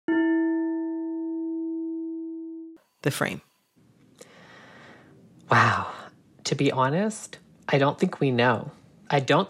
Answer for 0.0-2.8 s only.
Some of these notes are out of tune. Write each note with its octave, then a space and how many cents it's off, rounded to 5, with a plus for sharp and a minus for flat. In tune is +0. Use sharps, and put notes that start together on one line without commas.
E4 -15